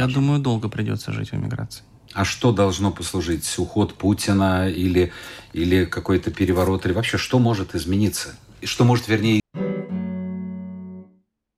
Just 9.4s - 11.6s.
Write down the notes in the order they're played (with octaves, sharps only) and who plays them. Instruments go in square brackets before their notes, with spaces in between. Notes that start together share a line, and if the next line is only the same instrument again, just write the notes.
[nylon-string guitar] D#3 E3 F#3 G3 B3 B4
F#2 F#3 A3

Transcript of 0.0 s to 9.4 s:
думаю, долго придется жить в эмиграции. А что должно послужить? Уход Путина или, или какой-то переворот? Или вообще что может измениться? И что может, вернее,